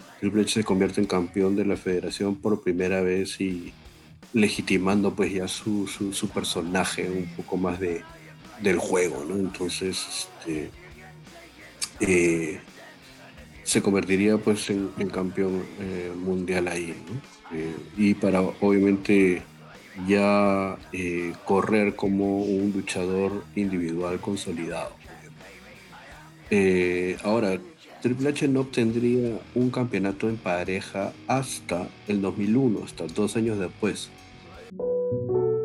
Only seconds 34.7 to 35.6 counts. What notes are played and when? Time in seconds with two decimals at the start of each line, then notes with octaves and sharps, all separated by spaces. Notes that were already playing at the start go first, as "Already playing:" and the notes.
Already playing: F#3
34.79 B4
35.11 B2
35.29 F#4
35.34 A4